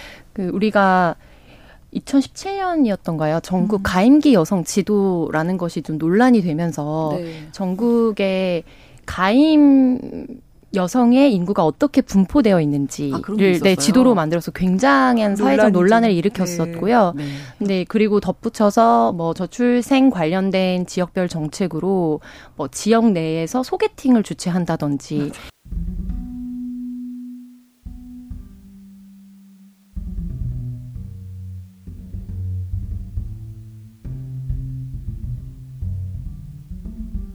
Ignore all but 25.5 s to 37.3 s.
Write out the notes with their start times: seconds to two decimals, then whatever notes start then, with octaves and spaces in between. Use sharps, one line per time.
25.65 C3
25.72 D3
25.76 E3
25.87 F#3
25.99 G3
26.09 B3
27.86 B3
28.31 G3
29.96 G3
30.07 F#3
30.18 E3
30.30 C3
30.41 B2
30.51 B2
30.95 F#2
31.87 E2
31.98 F#2
32.13 G2
32.29 F#2
32.72 G2
32.82 F#2
32.91 G2
33.17 A2
34.05 C3
34.49 C3
34.93 A2
35.07 A2
35.23 B2
35.37 C3
35.82 F#2
36.14 C3
36.26 D3
36.70 F#3
36.85 A3
36.99 A3
37.14 G3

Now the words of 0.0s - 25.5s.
그 우리가 2017년이었던가요? 전국 음. 가임기 여성 지도라는 것이 좀 논란이 되면서 네. 전국의 가임 여성의 인구가 어떻게 분포되어 있는지를 아, 네, 지도로 만들어서 굉장한 사회적 논란을 일으켰었고요. 네. 네. 네. 그리고 덧붙여서 뭐 저출생 관련된 지역별 정책으로 뭐 지역 내에서 소개팅을 주최한다든지